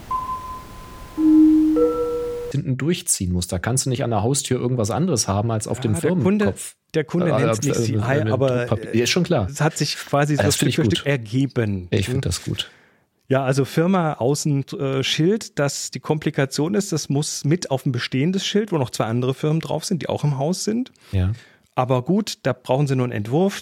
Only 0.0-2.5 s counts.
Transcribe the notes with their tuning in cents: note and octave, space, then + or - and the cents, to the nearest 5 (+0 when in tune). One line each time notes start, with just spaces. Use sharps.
C6 -40
D#4 +0
B4 -45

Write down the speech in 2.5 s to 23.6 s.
hinten durchziehen musst. Da kannst du nicht an der Haustür irgendwas anderes haben als auf dem Ja, der Kunde, Firmenkopf. der Kunde Äh, nennt es nicht äh, CI, äh, aber ist schon klar. es hat sich quasi so Das Stück für gut. Stück ergeben. Ich finde das gut. Ja, also Firma außen äh, Schild, dass die Komplikation ist, das muss mit auf ein bestehendes Schild, wo noch zwei andere Firmen drauf sind, die auch im Haus sind. Ja. Aber gut, da brauchen sie nur einen Entwurf.